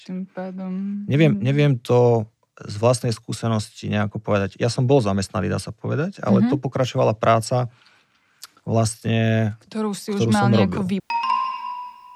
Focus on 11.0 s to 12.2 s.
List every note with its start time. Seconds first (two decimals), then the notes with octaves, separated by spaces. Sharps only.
11.10 A#5
11.23 C6
11.30 B5